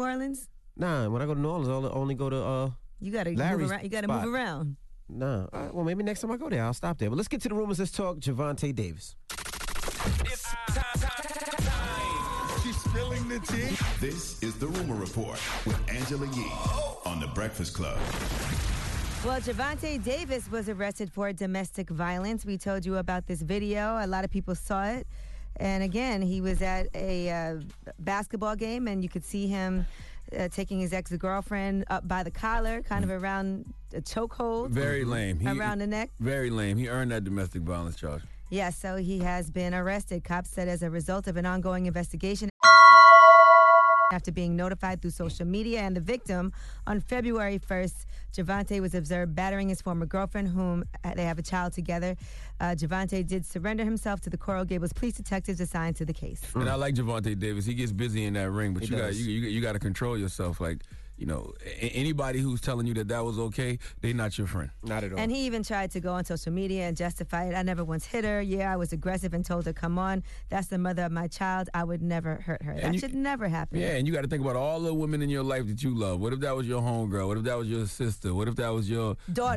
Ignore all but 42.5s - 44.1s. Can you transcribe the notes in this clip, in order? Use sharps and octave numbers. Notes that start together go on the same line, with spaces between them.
E5 B5 C#6 F6 B6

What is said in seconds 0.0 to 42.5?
Orleans? nah. When I go to New Orleans, I only- only go to uh. You gotta Larry's move around. You gotta spot. move around. Nah. All right, well, maybe next time I go there, I'll stop there. But let's get to the rumors. Let's talk Gervonta Davis. She's spilling the tea. This is the Rumor Report with Angela Yee on the Breakfast Club. Well, Gervonta Davis was arrested for domestic violence. We told you about this video. A lot of people saw it. And again, he was at a uh, basketball game, and you could see him uh, taking his ex girlfriend up by the collar, kind of around a chokehold. Very lame. He- around the neck. Very lame. He earned that domestic violence charge. Yes, so he has been arrested. Cops said as a result of an ongoing investigation